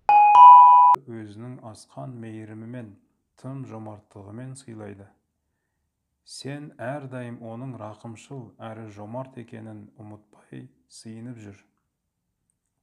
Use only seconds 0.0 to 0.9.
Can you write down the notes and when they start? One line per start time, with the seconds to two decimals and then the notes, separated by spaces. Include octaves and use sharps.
0.09 G#5
0.35 B5